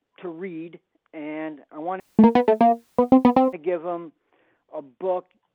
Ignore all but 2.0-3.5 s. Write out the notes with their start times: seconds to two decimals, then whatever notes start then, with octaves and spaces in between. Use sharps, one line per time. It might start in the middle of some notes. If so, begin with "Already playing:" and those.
2.19 A3
2.24 A#3
2.35 B3
2.48 A3
2.61 A#3
2.99 B3
3.12 C4
3.25 B3
3.36 C4